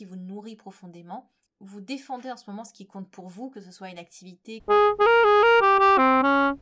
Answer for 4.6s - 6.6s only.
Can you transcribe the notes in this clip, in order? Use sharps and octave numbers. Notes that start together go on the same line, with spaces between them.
G#4
G#4
A#4
G#4
A#4
G4
G4
C4
C#4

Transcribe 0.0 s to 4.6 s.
vous nourrit profondément. Vous défendez en ce moment ce qui compte pour vous, que ce soit une activité,